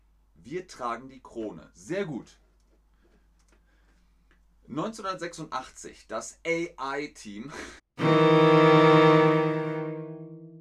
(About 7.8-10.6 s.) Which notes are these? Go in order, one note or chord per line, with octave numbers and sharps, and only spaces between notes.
D#3 E3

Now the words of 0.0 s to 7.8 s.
Wir tragen die Krone. Sehr gut. 1986, das AI-Team